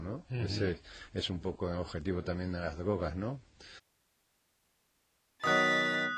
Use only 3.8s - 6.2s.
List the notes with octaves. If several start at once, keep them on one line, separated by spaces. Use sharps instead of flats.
B2 D#3 F#3 D#6 F#6 A6 B6